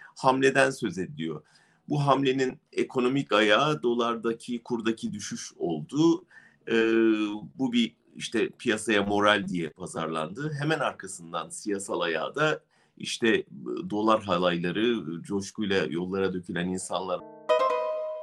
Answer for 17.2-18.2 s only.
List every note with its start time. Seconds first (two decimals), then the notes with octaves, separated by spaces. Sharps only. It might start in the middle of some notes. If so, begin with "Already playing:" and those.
Already playing: D#3 A3
17.49 B4 D#5
17.59 C5 E5
17.70 B4 D#5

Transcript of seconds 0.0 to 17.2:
hamleden söz ediyor. Bu hamlenin ekonomik ayağı dolardaki kurdaki düşüş oldu. E, bu bir işte piyasaya moral diye pazarlandı. Hemen arkasından siyasal ayağı da işte dolar halayları coşkuyla yollara dökülen insanlar